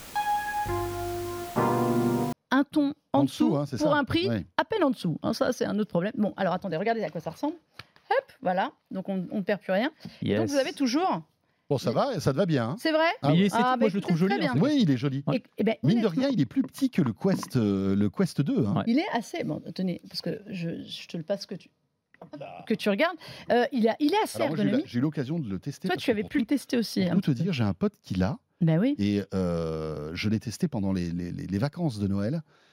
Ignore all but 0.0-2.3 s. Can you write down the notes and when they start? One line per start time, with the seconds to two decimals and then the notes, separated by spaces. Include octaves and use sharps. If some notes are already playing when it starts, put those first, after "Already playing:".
0.16 G#5
0.66 G1 F4
1.56 B2 D3 G3 A#3 B3 F4